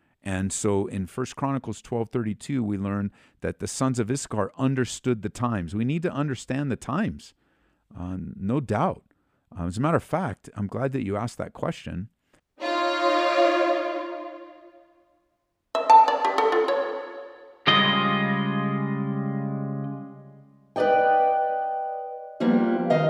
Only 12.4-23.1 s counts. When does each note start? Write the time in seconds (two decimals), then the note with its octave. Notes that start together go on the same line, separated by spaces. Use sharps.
12.61 D#4 F4 C#5
15.75 E5
15.90 A5
16.08 D5
16.25 G4
16.38 A4
16.52 F4
16.68 C#5
17.67 C#3 G3 G#3 F4 D#5
20.76 B4 C5 D5 D#5 G5
22.40 F3 G3 A#3 B3 F4
22.90 D#3 D#5 F5